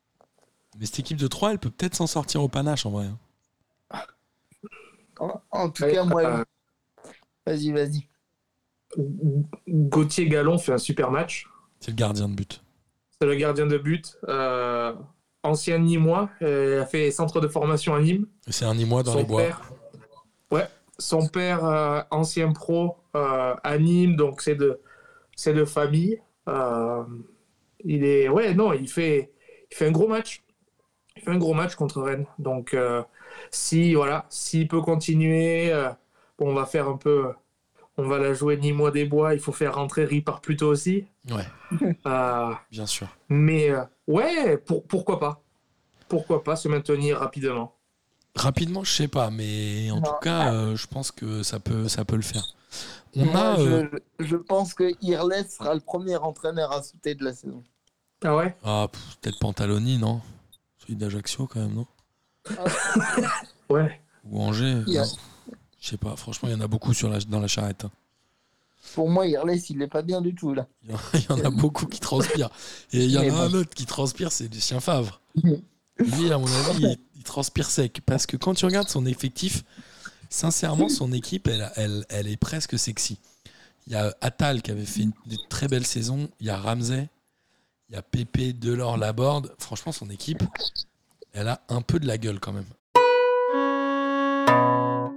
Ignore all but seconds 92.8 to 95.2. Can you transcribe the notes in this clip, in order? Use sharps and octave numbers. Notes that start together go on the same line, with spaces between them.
B4
C#4
B2